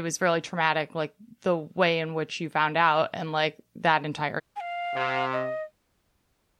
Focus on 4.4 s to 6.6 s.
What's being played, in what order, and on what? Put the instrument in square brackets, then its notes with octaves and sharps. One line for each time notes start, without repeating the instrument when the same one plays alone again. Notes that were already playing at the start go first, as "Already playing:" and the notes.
[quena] G#5
F5
[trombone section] C3
[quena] D#5